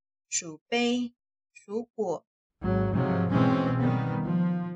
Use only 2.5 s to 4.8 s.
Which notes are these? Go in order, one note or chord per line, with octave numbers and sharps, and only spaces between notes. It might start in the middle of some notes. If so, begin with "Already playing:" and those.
G#1 F#3
G#2 C3 F3 F#3
B2 E3 G#3 C4 C#4
D#3 G3 B3
F3